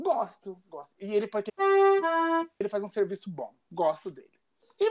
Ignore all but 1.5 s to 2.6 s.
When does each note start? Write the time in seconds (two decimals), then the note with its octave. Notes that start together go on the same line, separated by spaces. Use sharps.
1.59 G4
2.02 E4